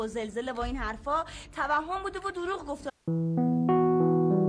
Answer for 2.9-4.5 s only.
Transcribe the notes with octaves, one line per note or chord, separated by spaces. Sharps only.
E3
B3
F#4
E3
G3